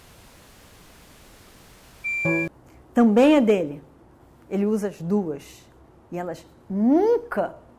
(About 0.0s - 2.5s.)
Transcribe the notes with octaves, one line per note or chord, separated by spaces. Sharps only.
D7
E3 B4 C#5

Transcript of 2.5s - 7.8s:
também é dele. Ele usa as duas e elas nunca